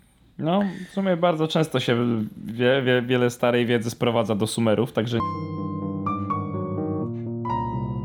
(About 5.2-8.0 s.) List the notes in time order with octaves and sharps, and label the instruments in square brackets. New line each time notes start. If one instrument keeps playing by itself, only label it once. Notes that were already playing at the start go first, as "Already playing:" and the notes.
Already playing: [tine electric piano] G2 E3 [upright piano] C6
[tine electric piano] D#3
G2
G2
[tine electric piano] G#2 [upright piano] D6
[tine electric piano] D#3 [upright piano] C#6
[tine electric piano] F#3
D#3
A#2
A#2
[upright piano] B5
[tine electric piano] C2 [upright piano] A#5
[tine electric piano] C2